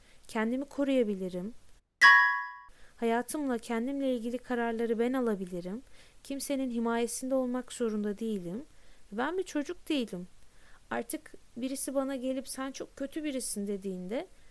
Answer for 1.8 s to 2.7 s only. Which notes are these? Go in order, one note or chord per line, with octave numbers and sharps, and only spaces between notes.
B5 C#6 G#6 A#6 B6